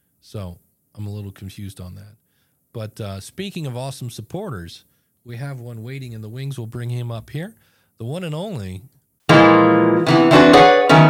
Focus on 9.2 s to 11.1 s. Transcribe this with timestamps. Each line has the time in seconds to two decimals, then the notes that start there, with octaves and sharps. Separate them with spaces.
9.29 A#2 E3 F3 G#3 A#3
10.06 C3 E3 B3
10.31 E3 C4 D4 F#4 B4
10.53 G#4 B4 C#5 D5 F#5
10.89 D#3 F#3 A3 B3 C#4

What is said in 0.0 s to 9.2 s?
So I'm a little confused on that. But uh, speaking of awesome supporters, we have one waiting in the wings. We'll bring him up here. The one and only